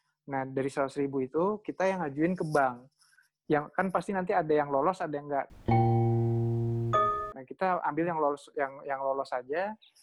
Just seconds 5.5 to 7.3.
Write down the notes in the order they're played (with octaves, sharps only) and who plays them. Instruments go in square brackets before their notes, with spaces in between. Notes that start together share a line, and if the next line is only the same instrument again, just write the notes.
[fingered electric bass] A#2 [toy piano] E4 G5
[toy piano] G#4 D#5 D#6